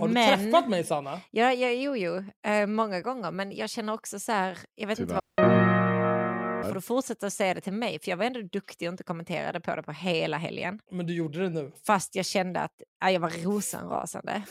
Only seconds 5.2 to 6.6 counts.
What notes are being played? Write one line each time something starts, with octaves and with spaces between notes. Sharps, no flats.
A#2 F#3 D#5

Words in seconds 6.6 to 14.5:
varför du fortsätter att säga det till mig. För jag var ändå duktig och inte kommenterade på det på hela helgen. Men du gjorde det nu. Fast jag kände att ja, jag var rosenrasande.